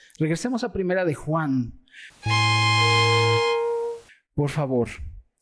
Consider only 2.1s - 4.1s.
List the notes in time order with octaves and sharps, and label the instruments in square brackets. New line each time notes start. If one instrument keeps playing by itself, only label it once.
[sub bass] A2 [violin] G#5 C6
[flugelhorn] A#4